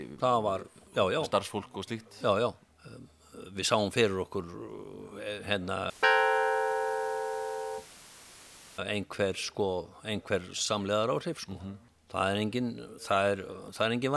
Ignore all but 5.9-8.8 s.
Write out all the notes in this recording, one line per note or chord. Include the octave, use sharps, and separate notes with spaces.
A4 C5 G5 A#5 F#6 G#6